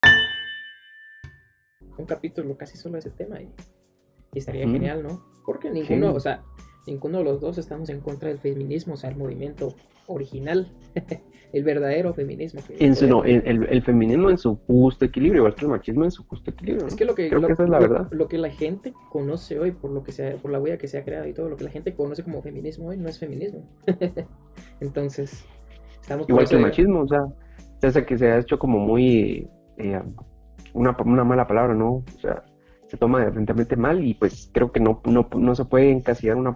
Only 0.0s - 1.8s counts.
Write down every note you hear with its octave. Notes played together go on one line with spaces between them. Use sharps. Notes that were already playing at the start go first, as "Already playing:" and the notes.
A6 F#7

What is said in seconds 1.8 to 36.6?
un capítulo casi solo de ese tema y, estaría genial, ¿no? Porque ninguno, o sea, ninguno de los dos estamos en contra del feminismo, o sea, el movimiento original, el verdadero feminismo. En su, no, el, feminismo en su justo equilibrio, igual que el machismo en su justo equilibrio. Es que lo que, Creo que esa es la verdad. Lo que la gente conoce hoy, por lo que sea, por la huella que se ha creado y todo, lo que la gente conoce como feminismo hoy no es feminismo. Entonces, estamos igual que el machismo, o sea, desde que se ha hecho como muy eh, una, una mala palabra, ¿no? O sea, se toma de mal y pues creo que no, no, no se puede encasillar una